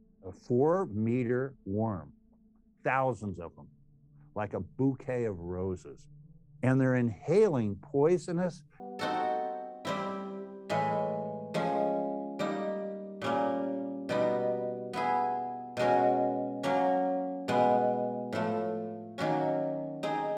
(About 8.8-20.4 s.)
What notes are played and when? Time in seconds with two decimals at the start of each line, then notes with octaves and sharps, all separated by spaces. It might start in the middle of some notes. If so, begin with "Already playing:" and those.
Already playing: G3 B3
8.99 C4 D#4 F#4 A4
9.85 G3 C4 E4
10.70 A2 E3 G#3
11.54 F3 G#3 C#4
12.39 G3 A#3 D#4
13.22 A#2 G3 A#3 C#4
14.09 B2 G3 B3 D#4
14.93 B3 E4 G#4
15.77 B2 G#3 C#4 F#4 A#4
16.63 F#3 A#3 C#4
17.48 B2 G#3 B3
18.33 A2 F3 A3
19.18 D#3 F#3 A#3 C#4 F#4
20.03 C4 D#4 G#4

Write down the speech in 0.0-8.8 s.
a four meter worm, thousands of them, like a bouquet of roses. And they're inhaling poisonous